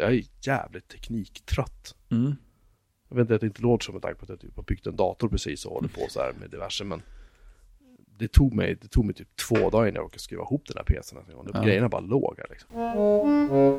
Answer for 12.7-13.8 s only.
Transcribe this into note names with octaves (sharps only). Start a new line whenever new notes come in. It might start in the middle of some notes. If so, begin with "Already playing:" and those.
A#3
G#3
D4
C#3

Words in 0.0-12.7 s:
är jävligt tekniktrött. Mm. Jag vet inte att det inte låter som med tanke på att jag typ har byggt en dator precis och håller på så här med diverse, men det tog mig, det tog mig typ två dagar innan jag orkade skriva ihop den här PCn. Och Ja. Grejerna bara låg här liksom.